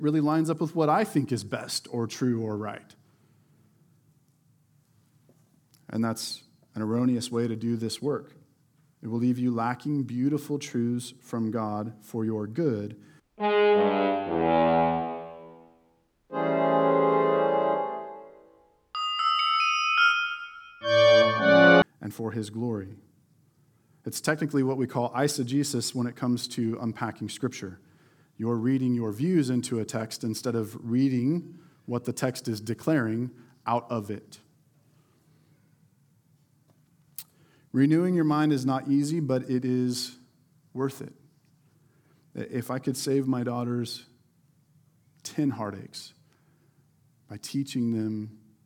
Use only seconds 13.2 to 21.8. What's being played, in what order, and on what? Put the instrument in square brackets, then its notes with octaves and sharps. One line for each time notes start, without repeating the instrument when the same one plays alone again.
[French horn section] G#3
G2
E2
[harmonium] E3 G3 A3 C#4 G#4 C5
[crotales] D#6
E6
C#7
D#7
F6
[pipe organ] A2 D5 C#6 G6
F3 G#3 C#4 D5 F#5